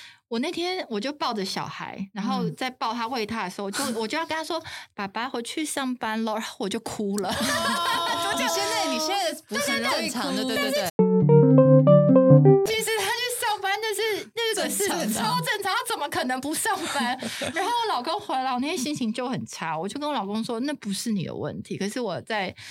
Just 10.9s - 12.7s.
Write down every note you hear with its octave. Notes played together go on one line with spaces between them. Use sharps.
F#3 A4
D3
A#4
C4
C5
D3
F#3 D5
C4
C5
D3
G4